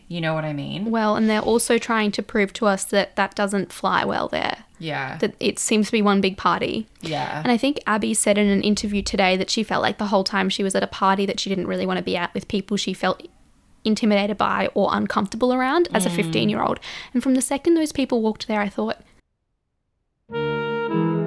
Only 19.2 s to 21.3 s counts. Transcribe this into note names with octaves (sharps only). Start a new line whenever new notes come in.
D2 A#4
E3 G#3 E4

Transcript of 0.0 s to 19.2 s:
You know what I mean? Well, and they're also trying to prove to us that that doesn't fly well there. Yeah. That it seems to be one big party. yeah. And I think Abby said in an interview today that she felt like the whole time she was at a party that she didn't really want to be at with people she felt intimidated by or uncomfortable around as a mm. 15 year old. And from the second those people walked there, I thought,